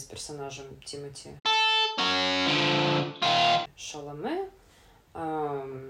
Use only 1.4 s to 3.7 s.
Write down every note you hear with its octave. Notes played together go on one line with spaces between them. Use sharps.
A4
C#4 F#4
D3 F3
D#3 F4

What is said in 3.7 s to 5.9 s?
Шаломе.